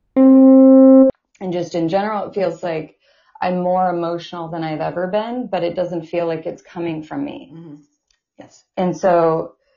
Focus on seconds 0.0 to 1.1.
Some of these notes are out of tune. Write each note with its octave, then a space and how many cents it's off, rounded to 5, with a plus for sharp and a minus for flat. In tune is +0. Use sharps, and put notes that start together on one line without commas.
C4 +20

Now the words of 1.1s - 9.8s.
and just in general it feels like I'm more emotional than I've ever been but it doesn't feel like it's coming from me. Mm-hmm Yes. And so